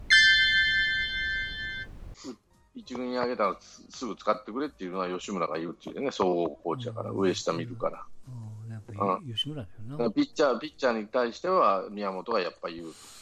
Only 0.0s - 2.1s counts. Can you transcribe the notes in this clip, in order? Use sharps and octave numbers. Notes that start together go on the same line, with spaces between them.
G6 A6 C7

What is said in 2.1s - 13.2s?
一軍に上げたらすすぐ使ってくれっていうのは吉村が言うっていうね、総合コーチだから、うん上下見るから。ああ、やっぱうり吉村だよな。ピッチャー、ピッチャーに対しては宮本がやっぱ言う。